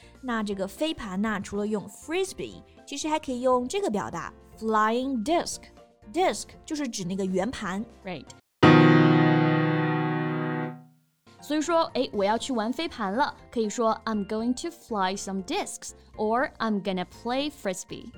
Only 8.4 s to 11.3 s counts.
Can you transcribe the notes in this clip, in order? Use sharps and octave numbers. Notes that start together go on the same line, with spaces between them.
B2 D#3 F3